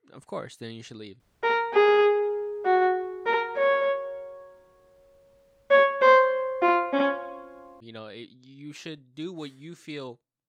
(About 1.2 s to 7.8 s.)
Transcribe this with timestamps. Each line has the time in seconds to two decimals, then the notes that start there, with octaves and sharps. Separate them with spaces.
1.43 A#4
1.74 G#4
2.65 F#4
3.26 A#4
3.57 C#5
5.71 C#5
6.02 C5
6.62 F4
6.93 C#4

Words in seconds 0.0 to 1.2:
of course, then you should leave.